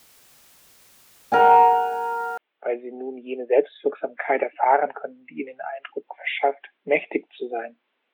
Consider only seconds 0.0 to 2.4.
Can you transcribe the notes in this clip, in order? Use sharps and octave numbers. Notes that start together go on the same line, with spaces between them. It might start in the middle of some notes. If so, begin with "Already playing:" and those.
A#4 F#5 G#5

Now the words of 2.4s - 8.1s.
weil sie nun jene Selbstwirksamkeit erfahren können, die ihnen den Eindruck verschafft, mächtig zu sein.